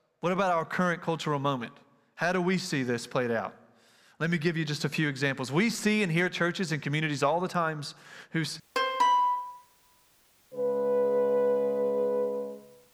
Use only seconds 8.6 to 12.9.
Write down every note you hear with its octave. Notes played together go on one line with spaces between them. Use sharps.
C5
B5
C#3 G#3 B4